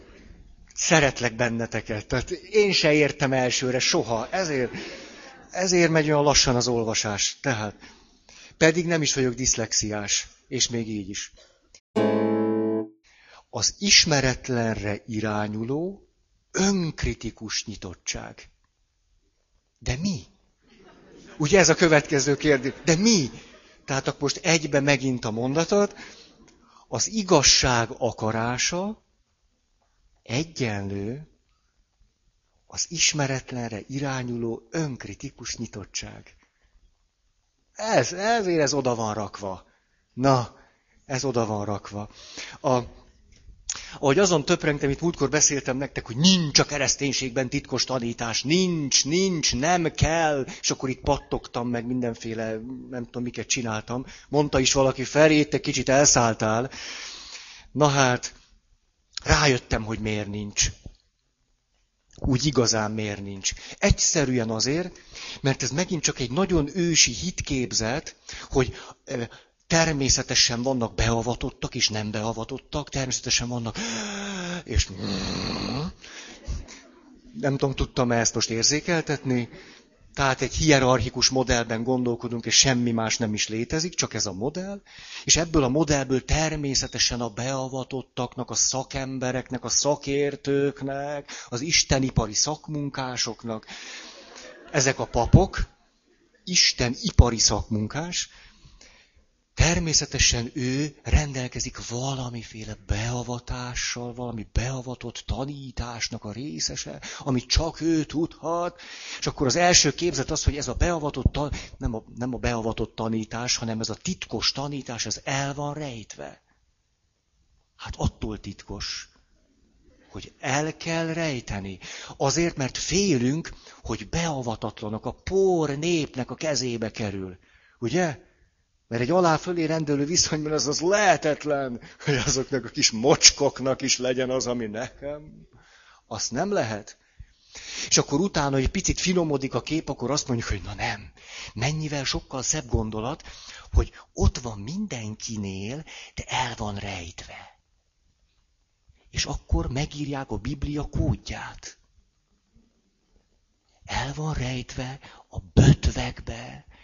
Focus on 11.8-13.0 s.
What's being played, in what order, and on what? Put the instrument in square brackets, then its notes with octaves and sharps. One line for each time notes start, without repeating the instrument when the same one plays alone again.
[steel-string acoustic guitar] A2 G#3 A3 C4 C#4 E4